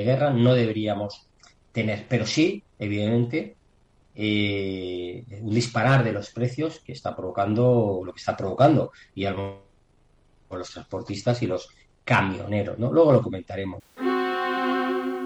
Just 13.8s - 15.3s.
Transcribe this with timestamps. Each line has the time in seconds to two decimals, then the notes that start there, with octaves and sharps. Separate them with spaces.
14.00 C4 F#4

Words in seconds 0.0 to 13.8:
guerra no deberíamos tener, pero sí, evidentemente, eh, un disparar de los precios que está provocando lo que está provocando y algo con los transportistas y los camioneros, ¿no? Luego lo comentaremos,